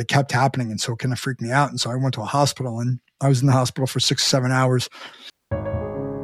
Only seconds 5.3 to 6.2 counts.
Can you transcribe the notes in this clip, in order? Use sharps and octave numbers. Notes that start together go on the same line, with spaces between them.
G#1 C#5
C#5
G#1
G#4
C#3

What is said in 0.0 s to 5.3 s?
it kept happening. And so it kind of freaked me out. And so I went to a hospital and I was in the hospital for six, seven hours